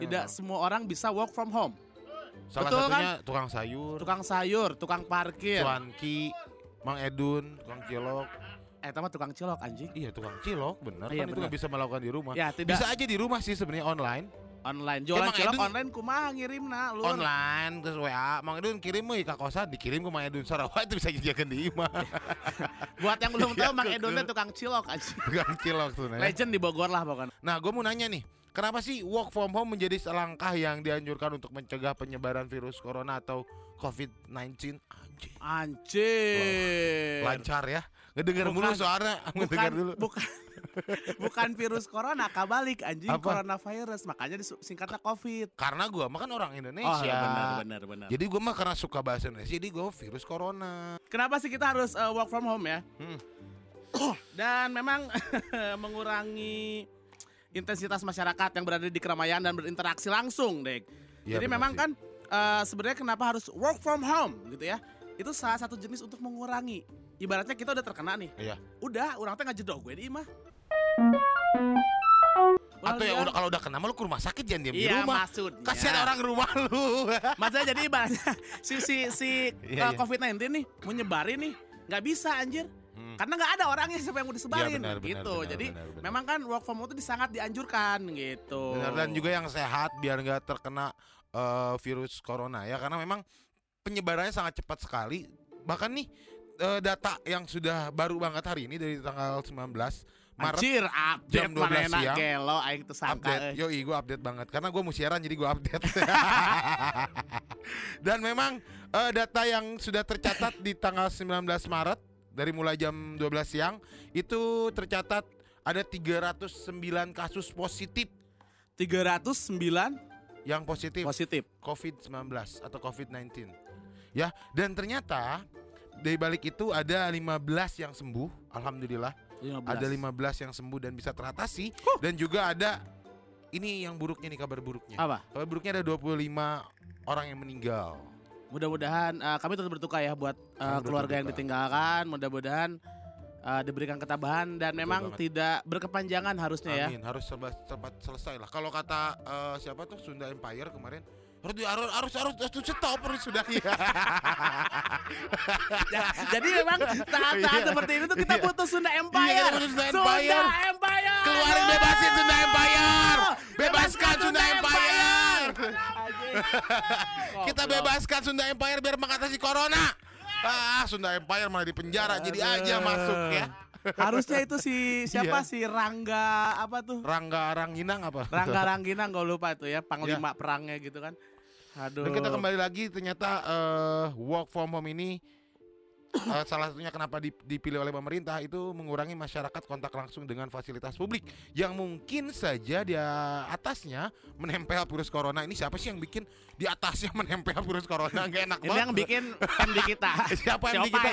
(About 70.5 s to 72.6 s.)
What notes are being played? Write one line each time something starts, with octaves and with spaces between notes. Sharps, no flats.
D#5
A#3
C#5
F5
B3
G5
E6
E5
F#4